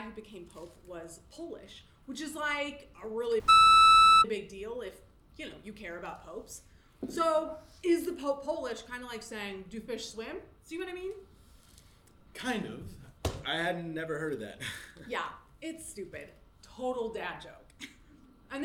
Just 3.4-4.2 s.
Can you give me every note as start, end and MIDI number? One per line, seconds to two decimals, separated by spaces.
3.49 4.21 88